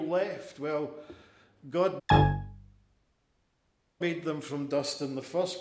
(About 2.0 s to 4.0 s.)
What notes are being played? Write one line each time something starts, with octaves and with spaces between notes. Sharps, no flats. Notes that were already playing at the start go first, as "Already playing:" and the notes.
G1 G#5 G#6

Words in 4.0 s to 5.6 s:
made them from dust in the first